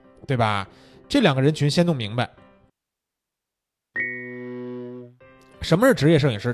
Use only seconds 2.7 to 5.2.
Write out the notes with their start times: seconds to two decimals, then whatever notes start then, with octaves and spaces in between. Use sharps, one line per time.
3.96 B2 A#6 B6 C#7